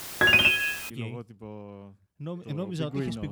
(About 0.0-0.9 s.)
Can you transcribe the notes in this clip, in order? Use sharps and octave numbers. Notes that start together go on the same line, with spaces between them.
G#6
F7
D#7
G7
E7